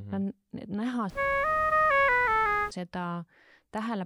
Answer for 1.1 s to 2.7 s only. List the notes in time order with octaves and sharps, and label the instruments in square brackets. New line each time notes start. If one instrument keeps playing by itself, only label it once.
[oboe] C#5
D#5
D#5
C#5
B4
A4
G#4